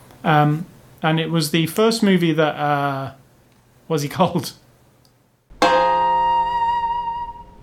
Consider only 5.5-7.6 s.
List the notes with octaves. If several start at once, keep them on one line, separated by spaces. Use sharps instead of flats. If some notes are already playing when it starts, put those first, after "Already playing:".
F3 G#4 C5 A#5